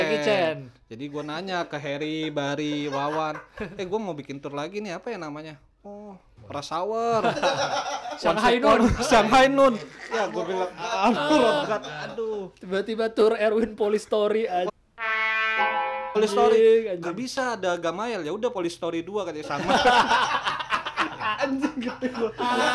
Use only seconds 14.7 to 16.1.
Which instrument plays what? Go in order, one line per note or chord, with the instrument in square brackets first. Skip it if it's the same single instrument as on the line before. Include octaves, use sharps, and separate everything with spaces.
[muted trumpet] A3
[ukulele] C5 G#5 B5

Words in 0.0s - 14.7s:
Jackie Chan. Jadi gua nanya ke Harry, Bari, Wawan, eh gua mau bikin tur lagi nih apa ya namanya? Oh, Rush Hour. Shanghai Noon. Shanghai Noon. Ya gua bilang, aduh, aduh. Tiba-tiba tur Erwin Polistory anjing.